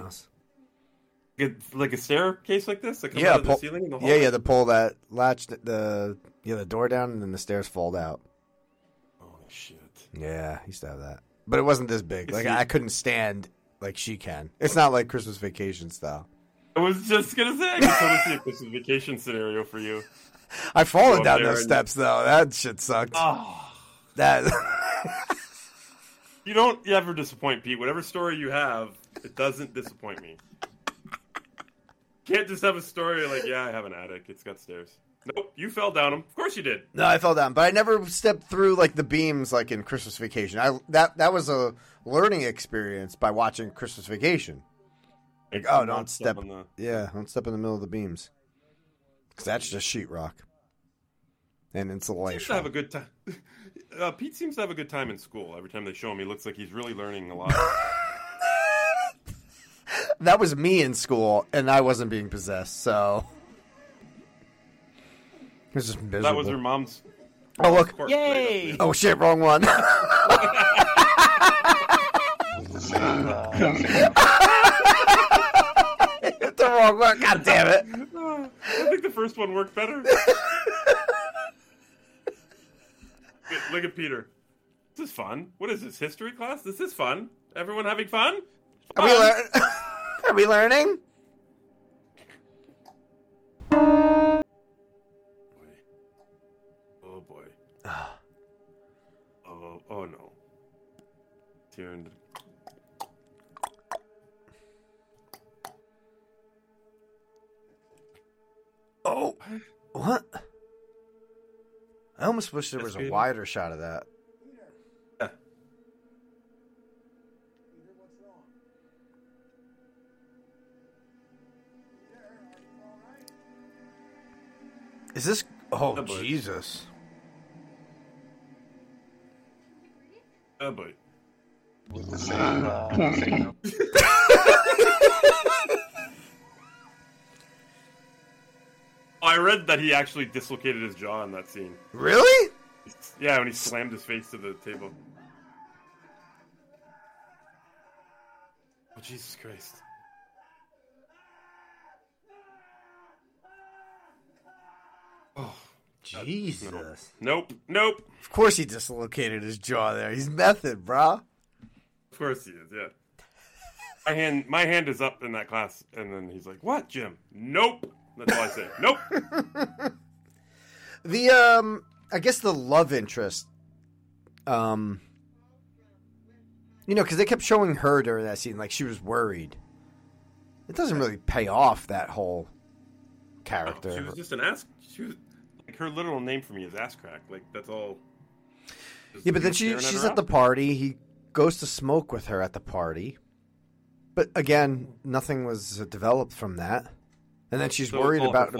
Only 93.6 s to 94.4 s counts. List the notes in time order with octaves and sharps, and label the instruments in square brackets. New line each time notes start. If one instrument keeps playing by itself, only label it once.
[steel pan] D4 [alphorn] D#4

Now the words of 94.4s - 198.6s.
Oh boy. oh oh no. Tear Oh, what? I almost wish there was a wider shot of that. Is this? Oh. Jesus! Oh boy. I read that he actually dislocated his jaw in that scene. Really? Yeah, when he slammed his face to the table. Oh Jesus Christ. Oh Jesus! nope, nope. Of course he dislocated his jaw there. He's method, brah. Of course he is. Yeah. My hand, my hand is up in that class, and then he's like, "What, Jim? Nope." That's all I say. Nope. The um, I guess the love interest, um, you know, because they kept showing her during that scene, like she was worried. It doesn't really pay off that whole character. She was just an ass. She was her literal name for me is ass crack. Like that's all. Just yeah, but then she she's at the party. He goes to smoke with her at the party, but again, nothing was developed from that. And then she's So it's worried about him.